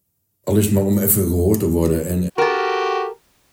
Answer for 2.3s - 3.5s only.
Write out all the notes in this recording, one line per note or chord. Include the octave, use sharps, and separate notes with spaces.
F#4 G4 A4 A#4 G5